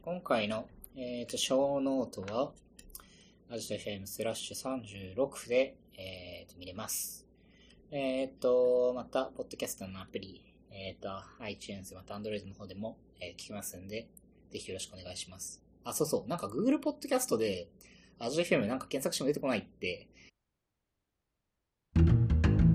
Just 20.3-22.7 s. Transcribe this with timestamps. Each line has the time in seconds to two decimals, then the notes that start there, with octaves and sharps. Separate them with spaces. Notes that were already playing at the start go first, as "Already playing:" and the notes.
21.96 E2 F4
22.07 F2 A#2
22.30 D#2
22.44 G#1 G#2
22.59 A1 E3